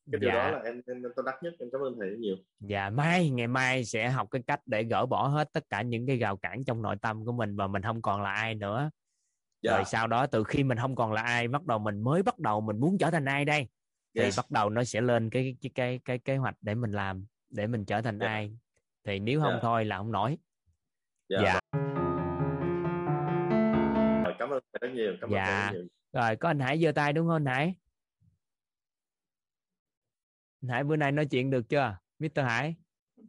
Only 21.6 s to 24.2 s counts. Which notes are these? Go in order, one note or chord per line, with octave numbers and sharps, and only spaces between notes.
C#3
F2
F2
C#3
F3
F3
D3
F3
A3
C#2
A3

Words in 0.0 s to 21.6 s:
cái điều dạ đó là em em tôi đắc nhất em cảm ơn thầy rất nhiều dạ mai ngày mai sẽ học cái cách để gỡ bỏ hết tất cả những cái rào cản trong nội tâm của mình và mình không còn là ai nữa Dạ. rồi sau đó từ khi mình không còn là ai bắt đầu mình mới bắt đầu mình muốn trở thành ai đây thì Yes. bắt đầu nó sẽ lên cái cái cái cái kế hoạch để mình làm để mình trở thành Dạ. ai thì nếu không Dạ. thôi là không nổi dạ, Dạ.